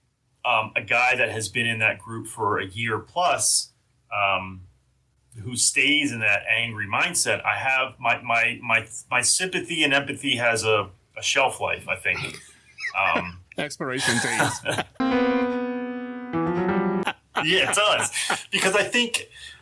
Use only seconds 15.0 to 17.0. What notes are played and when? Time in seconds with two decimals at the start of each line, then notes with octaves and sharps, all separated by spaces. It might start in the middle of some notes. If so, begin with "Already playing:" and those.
Already playing: A#3 C4
15.11 B3
16.33 E3
16.46 F3
16.57 F#3
16.68 G3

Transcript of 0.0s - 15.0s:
Um, a guy that has been in that group for a year plus, um, who stays in that angry mindset. I have my my my my sympathy and empathy has a, a shelf life. I think. Um, Expiration dates.